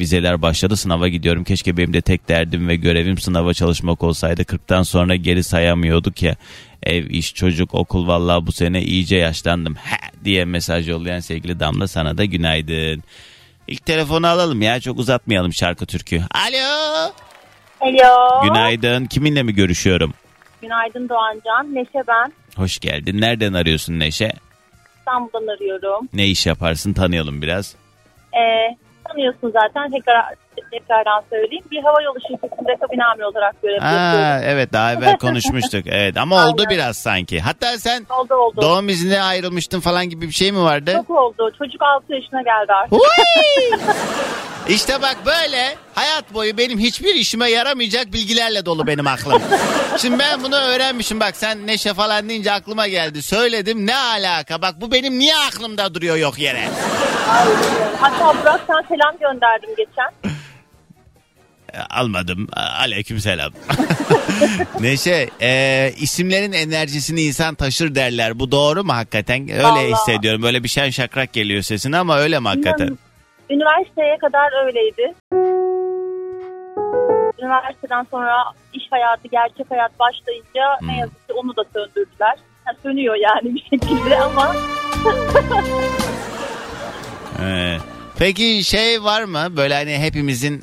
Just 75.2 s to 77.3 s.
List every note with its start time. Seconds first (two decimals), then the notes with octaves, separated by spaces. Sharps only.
75.32 F#4
76.77 G#4
76.93 B4
77.09 A4